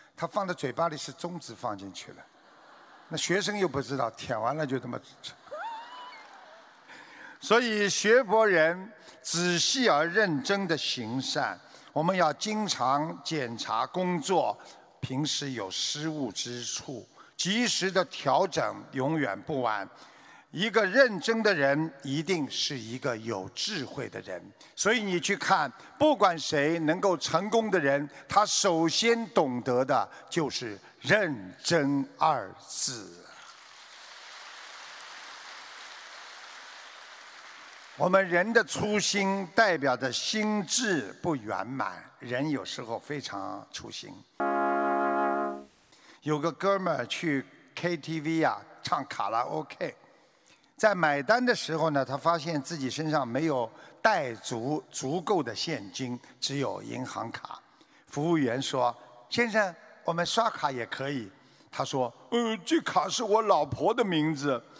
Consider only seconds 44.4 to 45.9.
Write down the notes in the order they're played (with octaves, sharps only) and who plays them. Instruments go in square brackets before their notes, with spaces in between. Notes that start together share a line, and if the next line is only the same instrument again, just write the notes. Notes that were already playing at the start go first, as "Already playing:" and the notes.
Already playing: [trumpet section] G#3 C#4 F4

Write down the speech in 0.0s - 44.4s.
他放在嘴巴里是中指放进去了。那学生又不知道，舔完了就这么。”所以，学佛人仔细而认真的行善，我们要经常检查工作，平时有失误之处，及时的调整，永远不晚。一个认真的人，一定是一个有智慧的人。所以，你去看，不管谁能够成功的人，他首先懂得的就是“认真”二字。我们人的初心代表着心智不圆满，人有时候非常粗心。